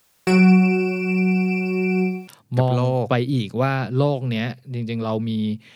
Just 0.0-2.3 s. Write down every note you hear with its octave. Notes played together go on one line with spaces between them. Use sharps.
F#3 F#4 D7 E7